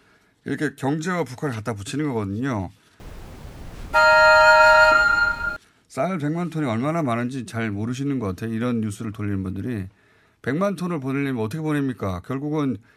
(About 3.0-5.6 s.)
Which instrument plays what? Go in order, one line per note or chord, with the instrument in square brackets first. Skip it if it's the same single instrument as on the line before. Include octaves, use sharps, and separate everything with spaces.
[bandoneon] D#5 G#5 A#5 [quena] F6